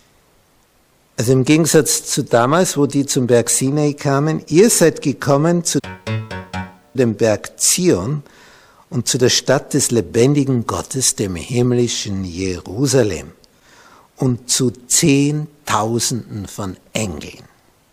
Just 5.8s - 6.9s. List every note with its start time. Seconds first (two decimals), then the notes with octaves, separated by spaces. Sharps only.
5.84 F#2
6.07 A2
6.31 F#2
6.54 F#2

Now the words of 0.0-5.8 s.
Also im Gegensatz zu damals, wo die zum Berg Sinai kamen, ihr seid gekommen zu